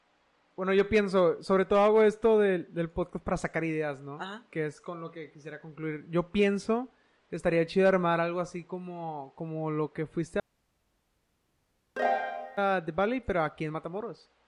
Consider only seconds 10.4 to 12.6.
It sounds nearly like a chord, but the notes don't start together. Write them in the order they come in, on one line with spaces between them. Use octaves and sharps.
C5 D#5 F5 G5